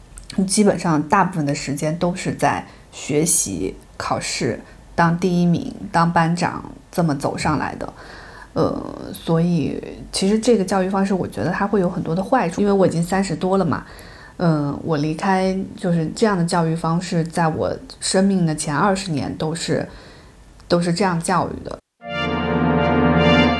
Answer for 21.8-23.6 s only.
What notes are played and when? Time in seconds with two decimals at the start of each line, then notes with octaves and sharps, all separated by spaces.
22.02 E2 D3 F3 A#3 D5 F5
22.75 D5 F5
23.12 D5 F5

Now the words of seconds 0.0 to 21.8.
基本上大部分的时间都是在学习、考试、当第一名、当班长这么走上来的。呃，所以其实这个教育方式，我觉得它会有很多的坏处，因为我已经三十多了嘛。嗯，我离开就是这样的教育方式，在我生命的前二十年都是都是这样教育的。